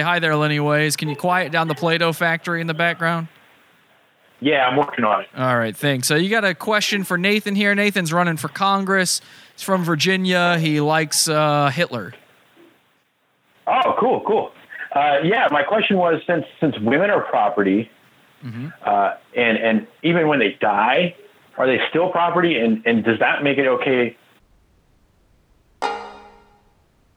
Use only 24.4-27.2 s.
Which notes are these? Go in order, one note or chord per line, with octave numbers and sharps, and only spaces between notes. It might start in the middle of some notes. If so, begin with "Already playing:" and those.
G#3 G#4 A#4